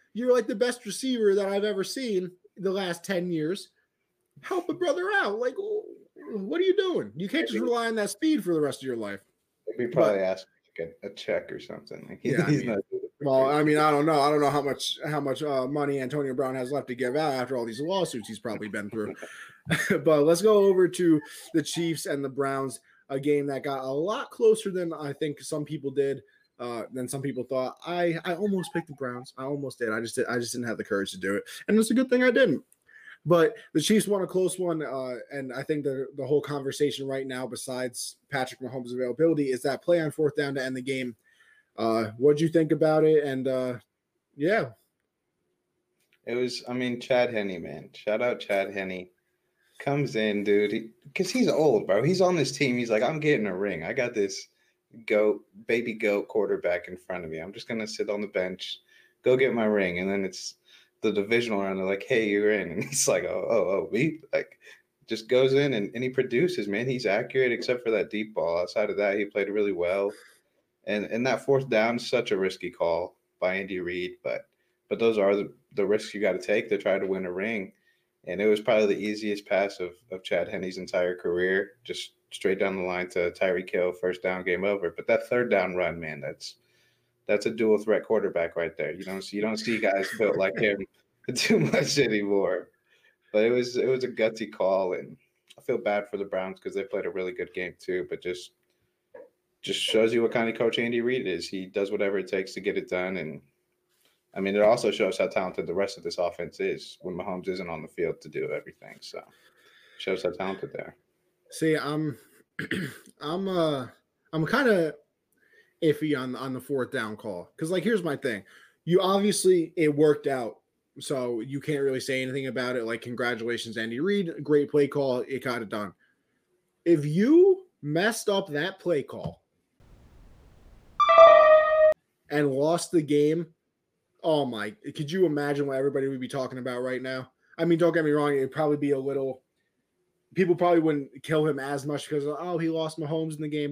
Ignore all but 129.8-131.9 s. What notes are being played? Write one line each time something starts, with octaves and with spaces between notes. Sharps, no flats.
D6
E5
D6
D#5